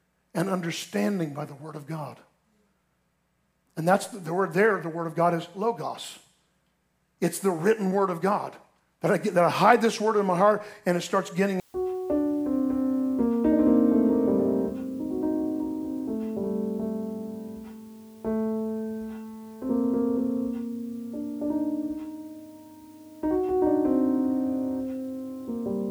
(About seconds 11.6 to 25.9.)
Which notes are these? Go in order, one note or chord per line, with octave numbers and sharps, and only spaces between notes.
F#4
D4
C4
C4
A#3
D#4
D4
C4
A#3
A3
A#3
G3
G3
A3
C4
D#4
F#4
D#4
F#4
D#4
C4
A3
G3
A3
A3
A3
C4
A#3
A#3
A#3
D4
D4
D#4
D#4
F#4
F#4
D#4
D4
C4
A#3
G3